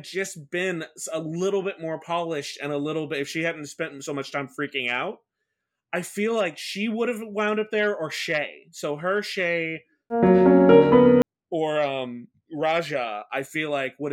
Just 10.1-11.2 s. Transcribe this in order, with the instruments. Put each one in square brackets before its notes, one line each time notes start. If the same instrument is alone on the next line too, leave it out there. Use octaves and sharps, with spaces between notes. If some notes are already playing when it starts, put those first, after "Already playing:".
Already playing: [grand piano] A#3
F#3
C#4
D3 A#4
B3 B4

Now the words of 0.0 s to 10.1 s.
just been a little bit more polished and a little bit, if she hadn't spent so much time freaking out, I feel like she would have wound up there or Shea. So her Shea